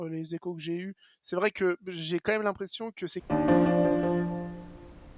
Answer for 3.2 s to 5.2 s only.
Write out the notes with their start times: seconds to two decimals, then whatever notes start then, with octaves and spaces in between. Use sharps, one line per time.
3.30 D#2 D4
3.48 F3 D4
3.66 F3 D4
3.84 F3
4.03 F3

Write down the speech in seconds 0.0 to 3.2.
Euh, les échos que j'ai eus, c'est vrai que j'ai quand même l'impression que c'est